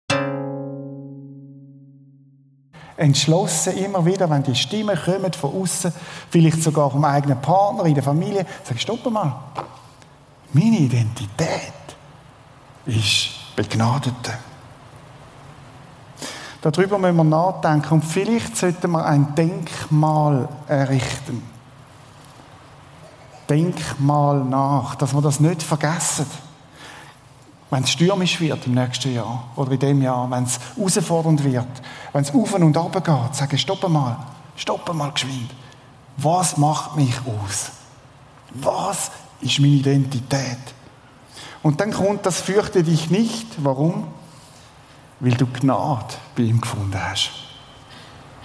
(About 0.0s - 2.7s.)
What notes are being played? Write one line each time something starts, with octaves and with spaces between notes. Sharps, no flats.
C#3 C4 G#4 D5 A5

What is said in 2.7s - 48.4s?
Entschlossen immer wieder, wenn die Stimmen kommen von außen, vielleicht sogar vom eigenen Partner, in der Familie, sag stopp mal. Meine Identität ist Begnadete. Darüber müssen wir nachdenken und vielleicht sollten wir ein Denkmal errichten. Denkmal nach, dass wir das nicht vergessen. Wenn es stürmisch wird im nächsten Jahr oder in dem Jahr, wenn es herausfordernd wird, wenn es auf und ab geht, sagen, stopp mal, stopp mal geschwind. Was macht mich aus? Was ist meine Identität? Und dann kommt das fürchte dich nicht. Warum? weil du Gnade bei ihm gefunden hast.